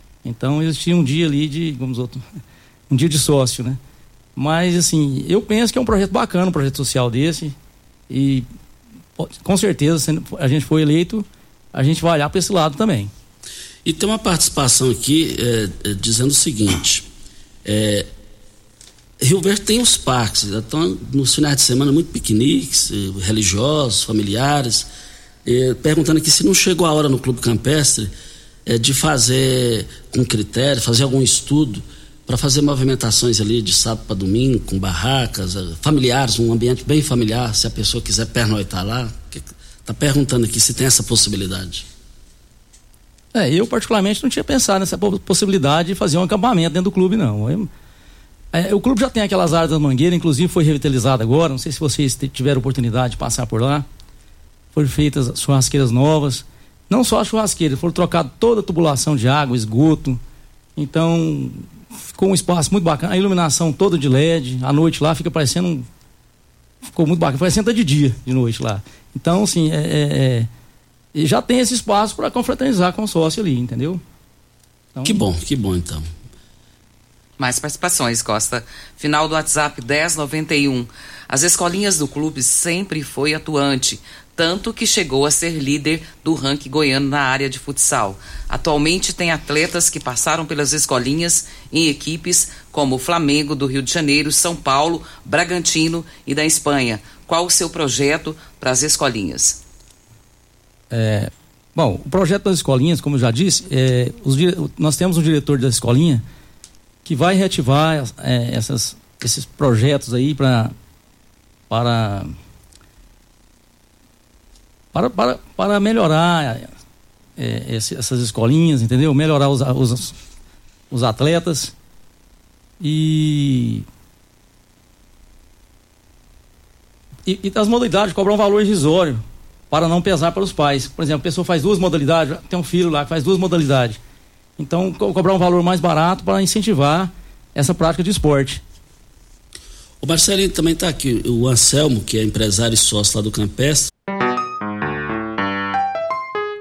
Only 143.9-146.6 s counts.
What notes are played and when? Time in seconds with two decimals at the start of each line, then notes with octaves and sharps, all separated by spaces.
144.08 G3
144.20 B2
144.37 D#6
144.61 G#2
144.82 D2
145.09 A2
145.38 G2
145.74 G5
145.95 E5
146.10 C6
146.35 G#4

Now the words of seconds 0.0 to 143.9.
Então eles tinham um dia ali de, vamos outro, um dia de sócio, né? Mas assim, eu penso que é um projeto bacana, um projeto social desse. E com certeza, se a gente for eleito, a gente vai olhar para esse lado também. E tem uma participação aqui é, é, dizendo o seguinte: é, Rio Verde tem os parques, então nos finais de semana muito piqueniques, eh, religiosos, familiares, eh, perguntando aqui se não chegou a hora no Clube Campestre eh, de fazer com critério, fazer algum estudo para fazer movimentações ali de sábado para domingo, com barracas, familiares, um ambiente bem familiar, se a pessoa quiser pernoitar lá. Está perguntando aqui se tem essa possibilidade. É, eu particularmente não tinha pensado nessa possibilidade de fazer um acampamento dentro do clube, não. Eu, é, o clube já tem aquelas áreas da mangueira, inclusive foi revitalizada agora. Não sei se vocês tiveram oportunidade de passar por lá. Foram feitas churrasqueiras novas. Não só as churrasqueiras, foram trocadas toda a tubulação de água, esgoto. Então, ficou um espaço muito bacana. A iluminação toda de LED. À noite lá fica parecendo. Ficou muito bacana. Parecendo de dia, de noite lá. Então, assim, é, é, é já tem esse espaço para confraternizar com o sócio ali, entendeu? Então, que bom, que bom então. Mais participações, Costa. Final do WhatsApp 1091. As escolinhas do clube sempre foi atuante, tanto que chegou a ser líder do ranking goiano na área de futsal. Atualmente tem atletas que passaram pelas escolinhas em equipes como o Flamengo do Rio de Janeiro, São Paulo, Bragantino e da Espanha. Qual o seu projeto para as escolinhas? É, bom, o projeto das escolinhas, como eu já disse, é, os, nós temos um diretor da escolinha que vai reativar é, essas, esses projetos aí pra, para para, para, para melhorar é, esse, essas escolinhas, entendeu? Melhorar os, os, os atletas e, e, e as modalidades cobrar um valor irrisório para não pesar para os pais. Por exemplo, a pessoa faz duas modalidades, tem um filho lá que faz duas modalidades. Então, co cobrar um valor mais barato para incentivar essa prática de esporte. O Marcelinho também está aqui, o Anselmo, que é empresário e sócio lá do Campestre,